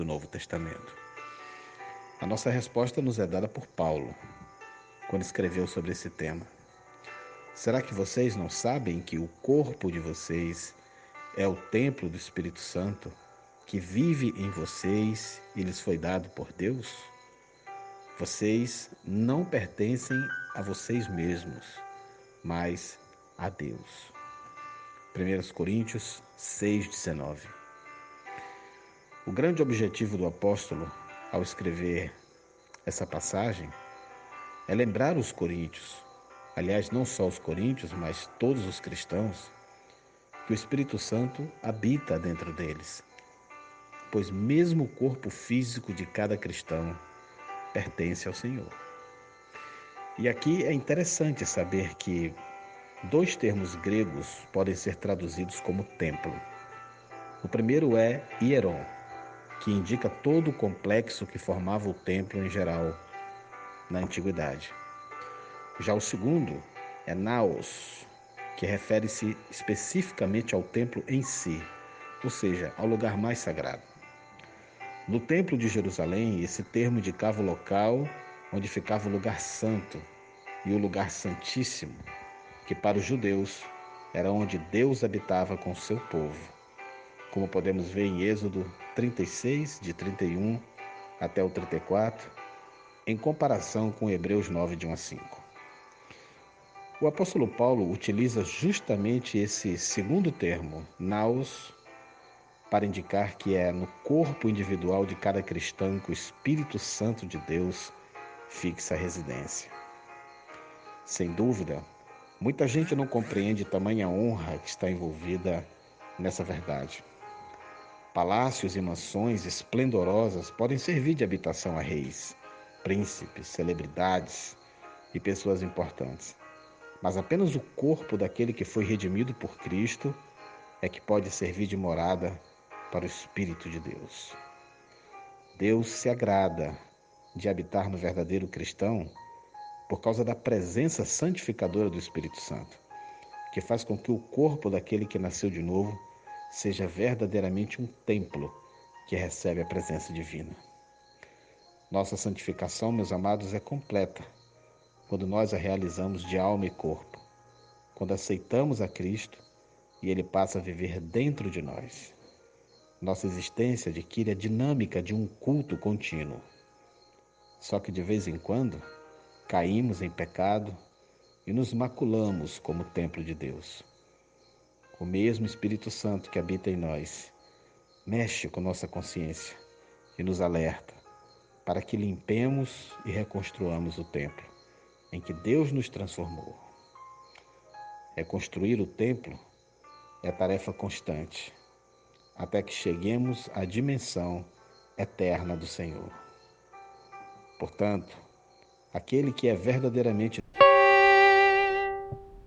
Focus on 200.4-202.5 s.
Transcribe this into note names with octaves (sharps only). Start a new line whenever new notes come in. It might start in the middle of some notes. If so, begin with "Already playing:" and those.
G4 C#5